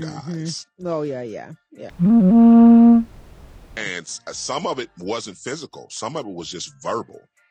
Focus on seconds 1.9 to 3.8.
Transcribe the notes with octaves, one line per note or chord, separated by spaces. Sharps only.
F3
G#3
A#3
F#3
A#3